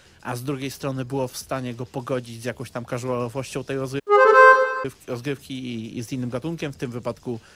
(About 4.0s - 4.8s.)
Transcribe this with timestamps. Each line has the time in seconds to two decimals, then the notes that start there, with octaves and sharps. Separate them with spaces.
4.09 G#4
4.17 C5
4.25 A4
4.32 C5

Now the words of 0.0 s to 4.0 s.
a z drugiej strony było w stanie go pogodzić z jakąś tam casualowością tej